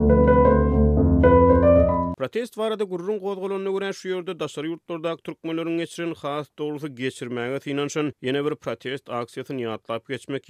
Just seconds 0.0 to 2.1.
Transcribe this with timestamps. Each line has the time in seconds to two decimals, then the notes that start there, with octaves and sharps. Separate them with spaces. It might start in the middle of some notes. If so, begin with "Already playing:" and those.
Already playing: D2 F3
0.09 B4
0.18 C3
0.28 B4
0.45 D2 C5
0.72 D2
0.97 F2
1.23 F2 B4
1.49 F2 C5
1.63 D5
1.75 F2 D#5
1.89 B5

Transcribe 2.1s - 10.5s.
Protest warda gurrun qodgolon nuran dasar dastur yurtdag türkmenlarning geçirin haqs toğlu geçirmäge inançdan bir protest aksiyatını ýatlap geçmek